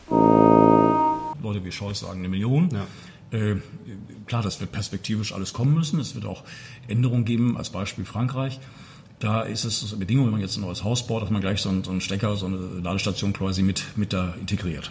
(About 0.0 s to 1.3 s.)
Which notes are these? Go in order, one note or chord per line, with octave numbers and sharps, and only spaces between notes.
A1 D#4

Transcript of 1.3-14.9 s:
Leute wie Scholz sagen eine Million. Ja. Äh, klar, das wird perspektivisch alles kommen müssen. Es wird auch Änderungen geben, als Beispiel Frankreich. Da ist es eine Bedingung, wenn man jetzt ein neues Haus baut, dass man gleich so einen, so einen Stecker, so eine Ladestation quasi mit, mit da integriert.